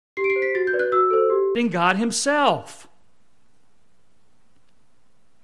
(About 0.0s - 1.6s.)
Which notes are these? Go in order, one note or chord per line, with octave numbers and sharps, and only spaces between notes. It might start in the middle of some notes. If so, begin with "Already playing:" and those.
G4 C7
D7
C7
C5
B6
F#4 A6
G6
B4 D5
F#6
F#4 E6
A4 C5
G4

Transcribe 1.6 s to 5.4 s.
in God Himself?